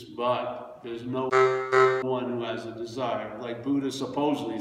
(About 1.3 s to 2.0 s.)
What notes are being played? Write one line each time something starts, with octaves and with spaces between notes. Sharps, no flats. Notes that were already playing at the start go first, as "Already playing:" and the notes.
C3
C3